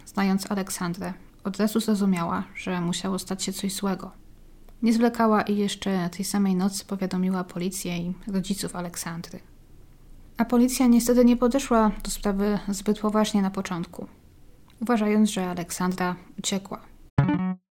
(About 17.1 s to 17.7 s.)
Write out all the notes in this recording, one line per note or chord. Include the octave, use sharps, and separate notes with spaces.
C#3
F#3
D4
F3
F#3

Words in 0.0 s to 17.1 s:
znając Aleksandrę, od razu zrozumiała, że musiało stać się coś złego. Nie zwlekała i jeszcze tej samej nocy powiadomiła policję i rodziców Aleksandry. A policja niestety nie podeszła do sprawy zbyt poważnie na początku, uważając, że Aleksandra uciekła.